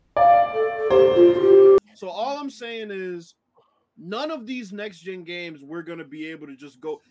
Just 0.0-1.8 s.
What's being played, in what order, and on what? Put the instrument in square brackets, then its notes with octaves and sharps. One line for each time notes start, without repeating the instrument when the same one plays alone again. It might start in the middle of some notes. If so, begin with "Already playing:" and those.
[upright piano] D5 [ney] F5
[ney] A4
A4
[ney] G4 [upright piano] C5
[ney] F4
F4
G4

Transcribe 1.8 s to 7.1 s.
So all I'm saying is none of these next gen games we're gonna be able to just go.